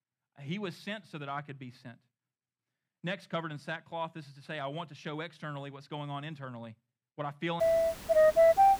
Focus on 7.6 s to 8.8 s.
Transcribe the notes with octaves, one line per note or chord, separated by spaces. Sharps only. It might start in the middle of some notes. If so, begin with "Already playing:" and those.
Already playing: E5
E5
D#5
E5
G5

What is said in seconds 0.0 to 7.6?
He was sent so that I could be sent. Next, covered in sackcloth, this is to say, I want to show externally what's going on internally, what I feel